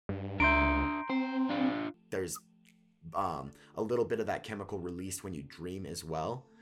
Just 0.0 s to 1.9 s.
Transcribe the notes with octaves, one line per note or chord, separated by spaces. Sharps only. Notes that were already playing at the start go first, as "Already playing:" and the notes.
G2
C#2 D4 E5 A#5 C6 G6 D7
C4 C5
D4 F4